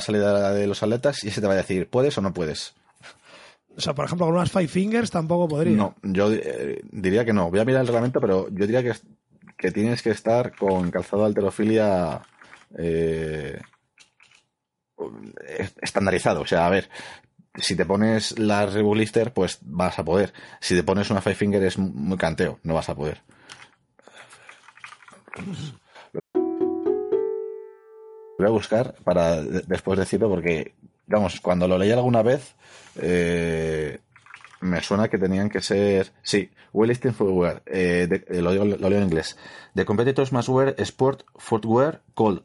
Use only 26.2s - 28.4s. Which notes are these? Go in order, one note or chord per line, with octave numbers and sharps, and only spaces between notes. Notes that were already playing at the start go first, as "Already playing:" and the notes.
E4 F#4
E4 F#4
F#4 G#4
G4 A4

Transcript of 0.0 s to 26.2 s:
salida de los atletas y ese te va a decir, ¿puedes o no puedes? O sea, por ejemplo, con unas Five Fingers tampoco podría. No, yo eh, diría que no. Voy a mirar el reglamento, pero yo diría que, que tienes que estar con calzado de alterofilia eh, estandarizado. O sea, a ver, si te pones la Reebok Lifter, pues vas a poder. Si te pones una Five Finger es muy canteo, no vas a poder. Lo